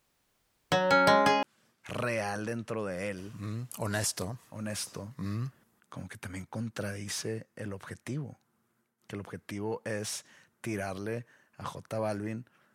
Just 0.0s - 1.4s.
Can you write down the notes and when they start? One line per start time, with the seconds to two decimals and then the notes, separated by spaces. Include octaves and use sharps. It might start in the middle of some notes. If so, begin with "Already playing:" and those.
0.72 F#3
0.91 C#4
1.07 G#3
1.26 G#4